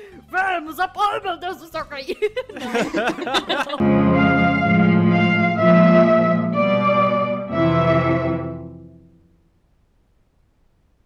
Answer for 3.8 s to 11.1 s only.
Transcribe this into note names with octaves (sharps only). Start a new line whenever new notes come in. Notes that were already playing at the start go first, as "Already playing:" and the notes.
Already playing: F2 C#3 F3 G#3
F5
A2 F3 G#3
F5
A#2 F3 G#3 E5
B2 G3 D5
F2 C3 E3 E5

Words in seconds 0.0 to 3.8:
Vamos aplaudir! Meu Deus do céu, caí!